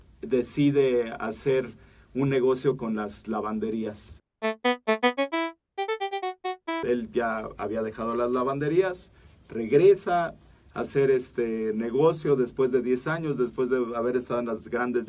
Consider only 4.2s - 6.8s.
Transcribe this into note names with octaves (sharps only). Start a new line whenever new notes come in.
A3
B3
A3
B3
C#4
E4
G4
A4
G4
G4
F#4
F#4
E4